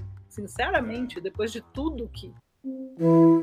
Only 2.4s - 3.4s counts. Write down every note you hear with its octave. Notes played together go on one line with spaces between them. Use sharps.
C4
E3 E4